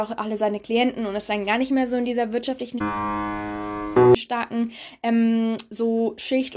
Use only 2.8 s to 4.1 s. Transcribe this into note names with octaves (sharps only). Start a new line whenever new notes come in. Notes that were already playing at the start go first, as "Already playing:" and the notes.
Already playing: G#2
B2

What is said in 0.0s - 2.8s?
auch alle seine Klienten und ist dann gar nicht mehr so in dieser wirtschaftlichen